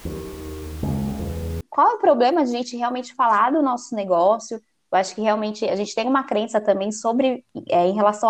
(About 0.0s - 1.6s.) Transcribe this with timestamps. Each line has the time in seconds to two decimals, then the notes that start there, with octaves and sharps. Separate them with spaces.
0.05 D#2
0.83 C#2
1.19 E2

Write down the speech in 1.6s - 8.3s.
Qual é o problema de a gente realmente falar do nosso negócio? Eu acho que realmente a gente tem uma crença também sobre, é, em relação